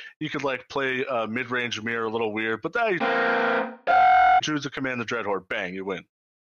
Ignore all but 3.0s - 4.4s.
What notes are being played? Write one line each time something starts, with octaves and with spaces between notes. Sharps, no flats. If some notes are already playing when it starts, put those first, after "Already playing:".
A#3 C4
F5 F#5